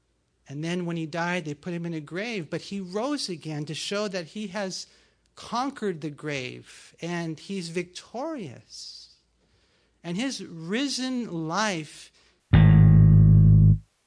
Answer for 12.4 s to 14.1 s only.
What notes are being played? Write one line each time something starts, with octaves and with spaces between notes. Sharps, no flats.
G#1 A2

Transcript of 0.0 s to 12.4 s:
And then when he died, they put him in a grave, but he rose again to show that he has conquered the grave and he's victorious. And his risen life